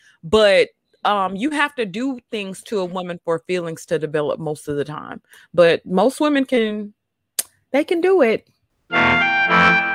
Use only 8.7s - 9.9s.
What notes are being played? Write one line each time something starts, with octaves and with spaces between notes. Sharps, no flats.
E2 B2 A3 F5
G5
F2 E3 A3 E4 G5